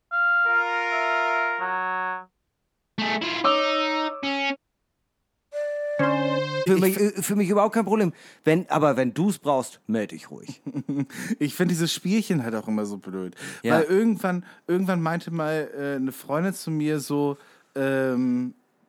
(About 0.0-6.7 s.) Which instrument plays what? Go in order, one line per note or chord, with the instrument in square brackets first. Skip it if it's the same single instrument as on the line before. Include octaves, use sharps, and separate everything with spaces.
[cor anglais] F5
[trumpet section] F4 A#4
[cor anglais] E5
F#3
[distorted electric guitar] A3 G#4
E4 F4
[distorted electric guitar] D#4 [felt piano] C#5 D6 E6
[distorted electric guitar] C#4
[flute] D5
[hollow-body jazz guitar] D3 C6 [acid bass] C#4 [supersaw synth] C5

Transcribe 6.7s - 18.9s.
für, nicht, mich, ich- für mich überhaupt kein Problem. Wenn, aber wenn du es brauchst, melde dich ruhig. Ich finde dieses Spielchen halt auch immer so blöd. Ja. Weil irgendwann, irgendwann meinte mal äh, eine Freundin zu mir so, ähm,